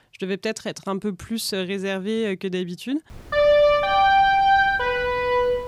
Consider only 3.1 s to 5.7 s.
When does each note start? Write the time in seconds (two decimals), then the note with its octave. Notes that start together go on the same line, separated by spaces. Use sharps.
3.32 D5
3.83 G5
4.79 B4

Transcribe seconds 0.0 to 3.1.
je devais peut-être être un peu plus réservée euh, que d'habitude.